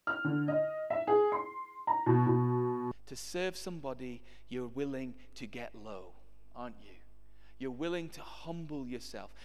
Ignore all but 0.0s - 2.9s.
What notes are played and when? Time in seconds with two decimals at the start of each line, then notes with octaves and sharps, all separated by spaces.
0.07 F6
0.24 D3
0.48 D#5
0.90 E5
1.07 G#4
1.32 C6
1.87 A#5
2.06 B2
2.26 B2